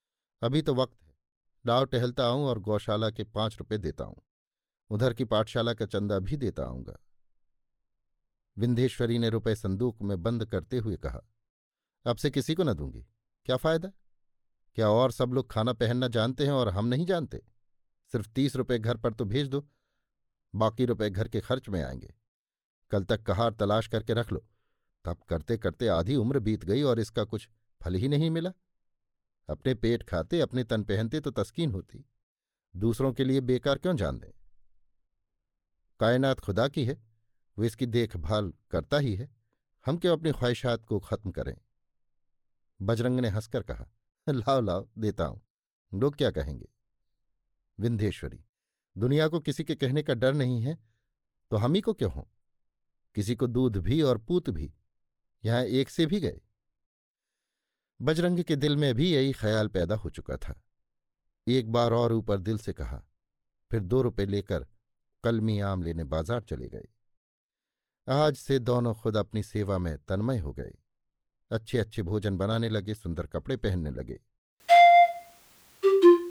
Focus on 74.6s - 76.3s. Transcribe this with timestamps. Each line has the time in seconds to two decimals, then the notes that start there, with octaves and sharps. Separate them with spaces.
74.70 F5
75.83 G4
76.02 F4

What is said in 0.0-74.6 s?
अभी तो वक्त है। डाव टहलता आऊँ और गौशाला के पाँच रुपये देता हूँ उधर की पाठशाला का चंदा भी देता आऊँगा। विंध्येश्वरी ने रुपए संदूक में बंद करते हुए कहा, अब से किसी को न दूँगी। क्या फ़ायदा? क्या और सब लोग खाना पहनना जानते हैं और हम नहीं जानते? सिर्फ़ तीस रुपए घर पर तो भेज दो। बाकी रुपए घर के खर्च में आएँगे। कल तक कहार तलाश करके रख लो। तब करते करते आधी उम्र बीत गई और इसका कुछ फल ही नहीं मिला। अपने पेट खाते, अपने तन पहनते तो तस्कीन होती। दूसरों के लिए बेकार क्यों जान दें? कायनात खुदा की है, वो इसकी देखभाल करता ही है। हम क्यों अपनी ख्वाहिशात को खत्म करें? बजरंग ने हंसकर कहा, लाओ लाओ, देता हूँ। लोग क्या कहेंगे? विंध्येश्वरी, दुनिया को किसी के कहने का डर नहीं है तो हम ही को क्यों हों? किसी को दूध भी और पूत भी यहाँ एक से भी गए। बजरंग के दिल में भी यही ख्याल पैदा हो चुका था। एक बार और ऊपर दिल से कहा, फिर दो रुपए लेकर कलमी आम लेने बाज़ार चले गए। आज से दोनों खुद अपनी सेवा में तन्मय हो गए। अच्छे अच्छे भोजन बनाने लगे, सुंदर कपड़े पहनने लगे।